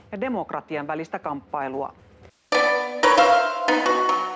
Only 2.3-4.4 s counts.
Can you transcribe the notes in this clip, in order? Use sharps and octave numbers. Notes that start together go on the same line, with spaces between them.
B3 D5
A#4 B4 C#5
C5 E5 F5
B3 D#4
F#4
F#3